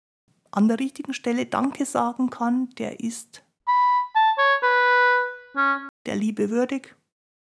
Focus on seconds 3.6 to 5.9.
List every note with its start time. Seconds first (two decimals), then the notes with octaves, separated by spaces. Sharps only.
3.68 B5
4.15 A5
4.38 C#5
4.63 B4
5.57 C#4